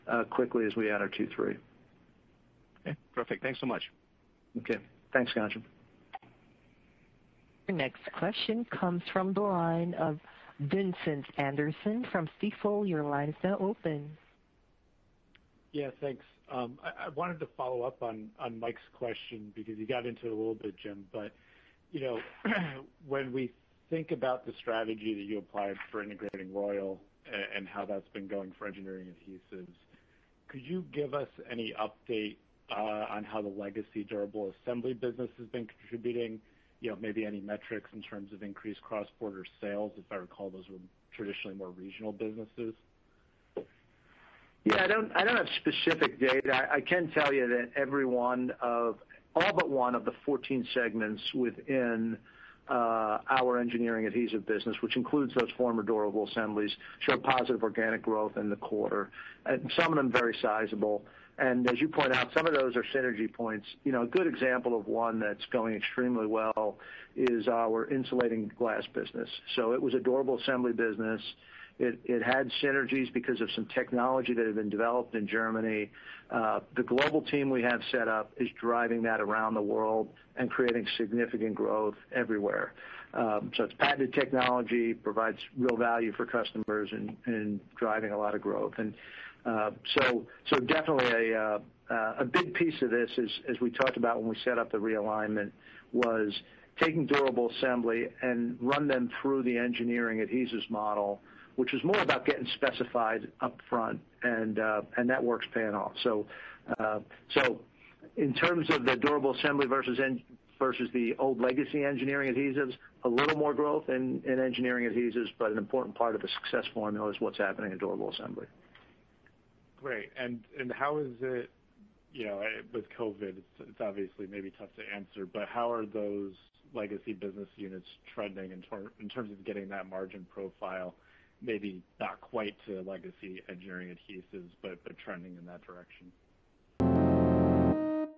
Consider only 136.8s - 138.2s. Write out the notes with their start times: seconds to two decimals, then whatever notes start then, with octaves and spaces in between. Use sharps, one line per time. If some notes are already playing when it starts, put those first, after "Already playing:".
Already playing: F2 C3 F#3 A3 C4
136.96 D#4